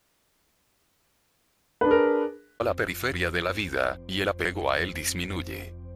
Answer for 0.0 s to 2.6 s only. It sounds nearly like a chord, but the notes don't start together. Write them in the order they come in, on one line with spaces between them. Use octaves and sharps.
B4 D4 G#4 A#4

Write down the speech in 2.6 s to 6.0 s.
a la periferia de la vida, y el apego a él disminuye.